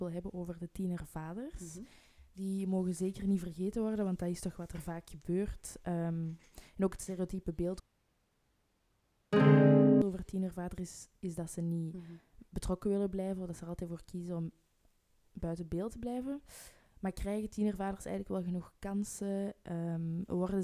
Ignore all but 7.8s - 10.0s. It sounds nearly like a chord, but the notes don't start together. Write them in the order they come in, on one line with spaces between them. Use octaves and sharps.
G#3 C4 D3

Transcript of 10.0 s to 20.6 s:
over tienervader is, is dat ze niet mm -hmm. betrokken willen blijven, of dat ze er altijd voor kiezen om buiten beeld te blijven. Maar krijgen tienervaders eigenlijk wel genoeg kansen? Um, worden